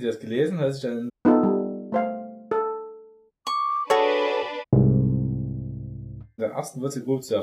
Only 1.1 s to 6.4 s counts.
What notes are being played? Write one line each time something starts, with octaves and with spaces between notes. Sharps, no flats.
B3 D#4 F4 A4
G3
A3 C5 F5
A4
C#6 D6
D4 F#4 G#4 A4 B4 C#5 F#5
C2 G#2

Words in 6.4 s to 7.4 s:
der ersten WhatsApp-Gruppe zu der